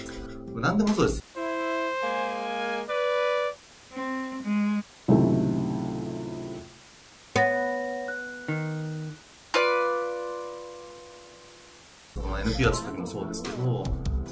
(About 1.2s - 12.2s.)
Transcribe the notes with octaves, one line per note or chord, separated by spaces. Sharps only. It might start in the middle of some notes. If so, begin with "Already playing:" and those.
E4 C5
G#3 A#3 G#5
B4 D5
C4
G#3
C#2 F#2 A2 C3 D#3 A3
B3 C#5 F#5 A#6
F#6
D#3
F4 B4 D5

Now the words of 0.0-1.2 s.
何でもそうです。